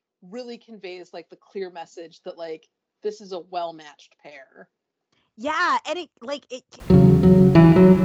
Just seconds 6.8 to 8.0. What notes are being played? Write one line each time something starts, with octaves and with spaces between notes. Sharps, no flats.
E2 C#3 F#3
F#3
E3
F#3